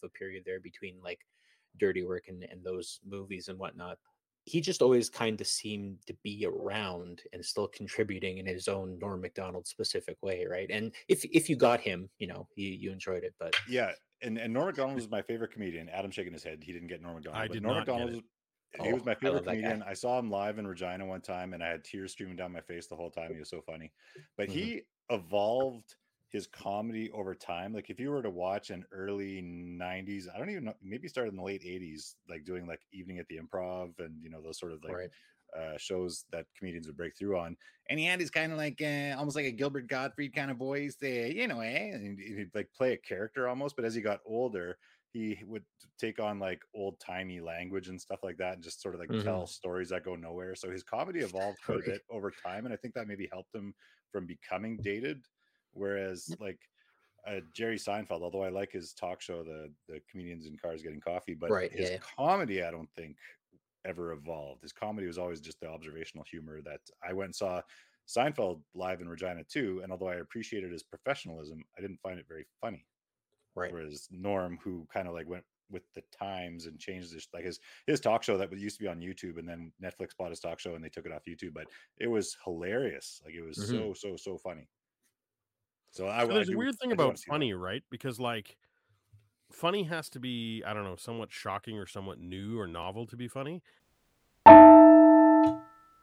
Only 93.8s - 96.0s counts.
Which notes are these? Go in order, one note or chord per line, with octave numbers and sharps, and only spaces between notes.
D#4 E5 A5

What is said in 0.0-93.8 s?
a period there between like dirty work and, and those movies and whatnot. He just always kind of seemed to be around and still contributing in his own Norm Macdonald specific way, right? And if if you got him, you know, you you enjoyed it. But Yeah. And and Norm Macdonald was my favorite comedian. Adam shaking his head. He didn't get Norm Macdonald. I but did Norm not get Was he was Oh, my favorite guy. comedian. I saw him live in Regina one time and I had tears streaming down my face the whole time. He was so funny. But Mhm. he evolved his comedy over time. Like if you were to watch an early 90s, I don't even know, maybe started in the late 80s, like doing like Evening at the Improv and you know, those sort of like right. uh, shows that comedians would break through on. And he had his kind of like uh, almost like a Gilbert Gottfried kind of voice there, you know, eh? And he'd, he'd like play a character almost. But as he got older, he would take on like old timey language and stuff like that and just sort of like Mhm. tell stories that go nowhere. So his comedy evolved quite a bit over time. And I think that maybe helped him from becoming dated. Whereas, like, uh, Jerry Seinfeld, although I like his talk show, the the comedians in cars getting coffee, but Right, his yeah. comedy, I don't think ever evolved. His comedy was always just the observational humor that I went and saw Seinfeld live in Regina too. And although I appreciated his professionalism, I didn't find it very funny. Right. Whereas Norm, who kind of like went with the times and changed his like his his talk show that used to be on YouTube, and then Netflix bought his talk show and they took it off YouTube, but it was hilarious. Like it was Mhm. so so so funny. So I, So I there's a do- weird thing I do wanna about see that. funny, right? Because like funny has to be, I don't know, somewhat shocking or somewhat new or novel to be funny.